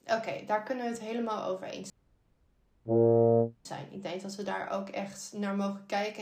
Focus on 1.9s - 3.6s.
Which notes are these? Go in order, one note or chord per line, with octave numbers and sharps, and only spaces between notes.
A#2